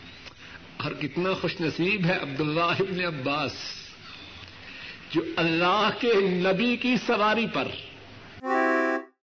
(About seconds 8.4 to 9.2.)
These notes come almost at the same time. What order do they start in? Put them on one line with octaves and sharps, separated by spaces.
C4 F#4 G4 E4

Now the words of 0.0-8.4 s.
اور کتنا خوش نصیب ہے عبداللہ ابن عباس، جو اللہ کے نبی کی سواری پر